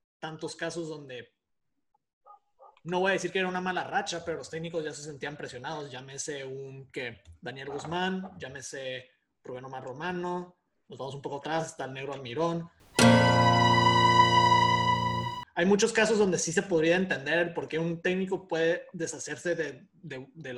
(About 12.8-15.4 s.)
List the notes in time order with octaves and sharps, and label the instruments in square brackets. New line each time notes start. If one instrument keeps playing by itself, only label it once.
[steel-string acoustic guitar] F2 A#2 [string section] B5